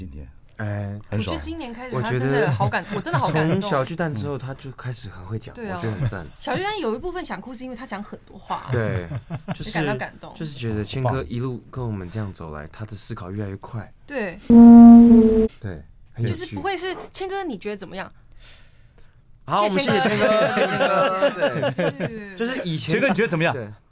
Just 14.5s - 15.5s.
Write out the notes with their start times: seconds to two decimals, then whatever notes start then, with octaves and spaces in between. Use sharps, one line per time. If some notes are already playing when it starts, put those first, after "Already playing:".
Already playing: A#3
15.09 A3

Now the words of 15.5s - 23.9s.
对，就是不会是谦哥，你觉得怎么样？好，我们谢谢谦哥，谢谢谦哥，对，就是以前谦哥你觉得怎么样？